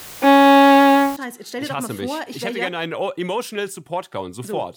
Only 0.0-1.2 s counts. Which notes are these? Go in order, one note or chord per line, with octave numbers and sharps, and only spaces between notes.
C#4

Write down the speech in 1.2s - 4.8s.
Scheiß. Jetzt stell dir ich hasse doch mal vor, mich. Ich, ich hätte gerne einen Emotional Support Count, sofort.